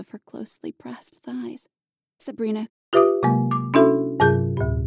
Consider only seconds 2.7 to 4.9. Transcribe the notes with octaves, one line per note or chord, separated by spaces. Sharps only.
F4 G4 B4 E5 D6 D#6
C3 F#3 G#3 A#3
D6
C#4 D4 E4 F#4 A4 E5
G2 C3 F#3 G#4 G6
D2 A2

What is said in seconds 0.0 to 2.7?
of her closely pressed thighs. Sabrina